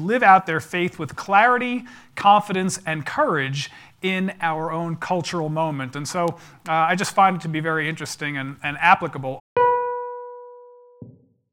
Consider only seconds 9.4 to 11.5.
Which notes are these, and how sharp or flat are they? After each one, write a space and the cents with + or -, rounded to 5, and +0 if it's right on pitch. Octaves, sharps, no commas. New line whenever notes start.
B4 -20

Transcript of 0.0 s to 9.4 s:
live out their faith with clarity, confidence, and courage in our own cultural moment. And so uh, I just find it to be very interesting and, and applicable